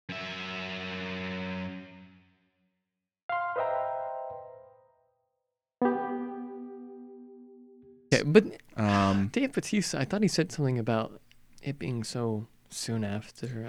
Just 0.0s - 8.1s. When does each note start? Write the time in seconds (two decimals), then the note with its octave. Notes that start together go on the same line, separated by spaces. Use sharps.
0.09 F#2 E5
3.29 F5 C6
3.56 B4 C5 D#5 E5 G5 A#5
5.82 B3 G4